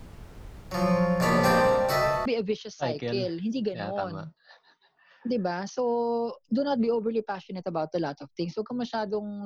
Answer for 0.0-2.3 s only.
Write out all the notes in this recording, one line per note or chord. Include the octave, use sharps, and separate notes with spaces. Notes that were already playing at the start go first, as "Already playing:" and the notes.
F3 F#3
A#1 B2 D4 C#5 B5
G3 A#3 C4 D4 G4 C5
F#4 A4 B4 D#5 E5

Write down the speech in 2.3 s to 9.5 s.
be a vicious cycle. Cycle. Hindi Yeah, ganon. tama. Di ba? So, do not be overly passionate about a lot of things. Huwag ka masyadong